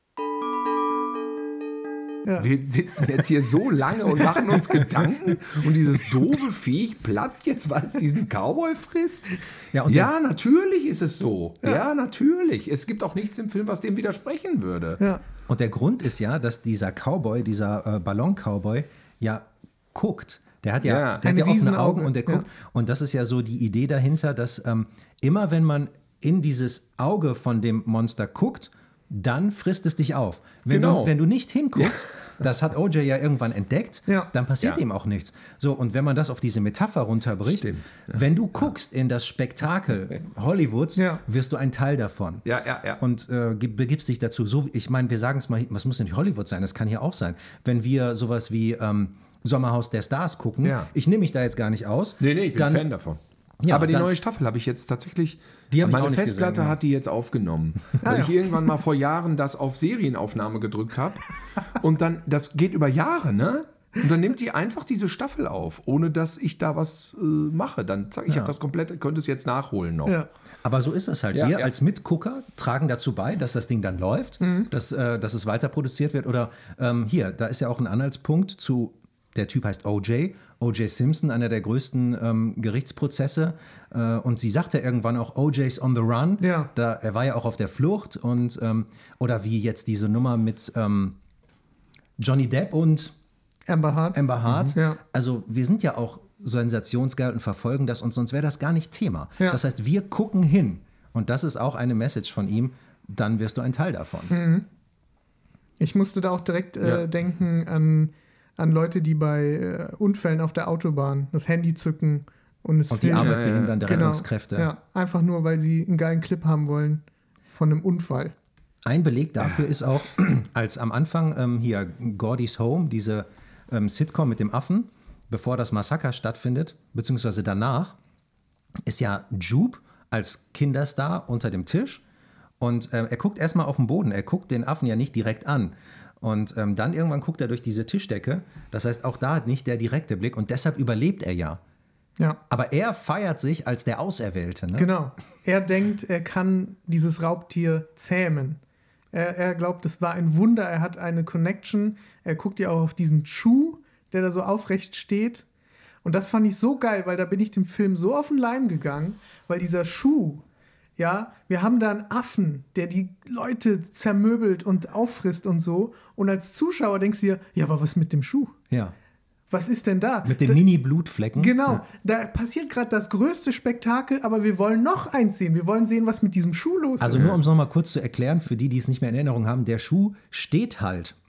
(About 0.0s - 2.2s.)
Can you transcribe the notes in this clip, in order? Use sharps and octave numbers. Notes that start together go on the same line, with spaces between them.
D4 A4 B5
B3 D6
B5
D4 A4 B5
D6
B3
D4 A4
D4
A4
D4
A4